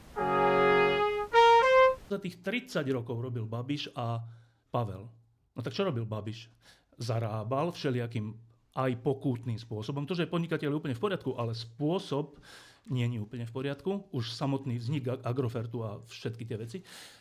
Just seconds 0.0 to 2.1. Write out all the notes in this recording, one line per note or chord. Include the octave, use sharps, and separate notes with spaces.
C#3 F#3 A#3 G#4
A#4
C5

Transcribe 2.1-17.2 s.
za tých 30 rokov robil Babiš a Pavel? No tak čo robil Babiš? Zarábal všelijakým aj pokútnym spôsobom. To, že podnikateľ je úplne v poriadku, ale spôsob nie je úplne v poriadku. Už samotný vznik Agrofertu a všetky tie veci.